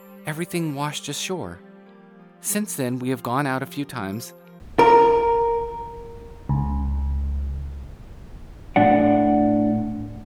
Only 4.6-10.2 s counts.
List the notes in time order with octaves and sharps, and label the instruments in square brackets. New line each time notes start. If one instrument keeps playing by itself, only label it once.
[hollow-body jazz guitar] A#4
[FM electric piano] C#2
[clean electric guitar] A2 D4 D5 F#5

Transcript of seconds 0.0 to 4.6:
everything washed ashore. Since then, we have gone out a few times.